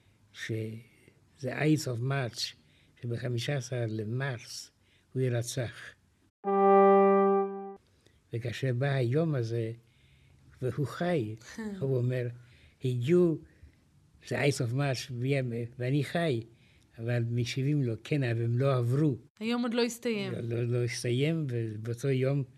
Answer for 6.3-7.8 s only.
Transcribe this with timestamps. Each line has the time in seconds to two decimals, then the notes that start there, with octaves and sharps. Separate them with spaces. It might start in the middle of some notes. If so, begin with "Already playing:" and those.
6.45 G3 G4